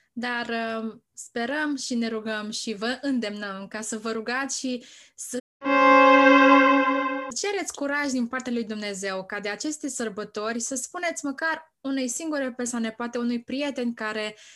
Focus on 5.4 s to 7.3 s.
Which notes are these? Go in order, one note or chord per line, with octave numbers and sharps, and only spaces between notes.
C#4 C5